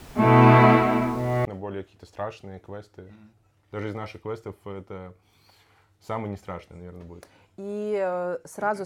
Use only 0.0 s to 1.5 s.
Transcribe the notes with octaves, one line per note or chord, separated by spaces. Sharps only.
B2 A3 E4
B2